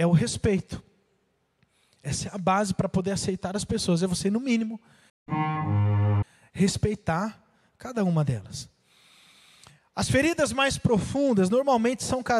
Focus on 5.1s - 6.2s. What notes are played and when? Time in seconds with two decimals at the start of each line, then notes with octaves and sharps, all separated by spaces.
5.29 D#3
5.65 G#2